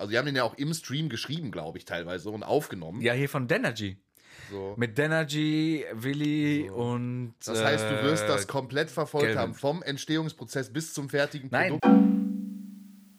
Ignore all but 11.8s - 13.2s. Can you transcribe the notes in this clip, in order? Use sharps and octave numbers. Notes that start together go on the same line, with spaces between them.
G3 A3 C#4 F4 B4 G5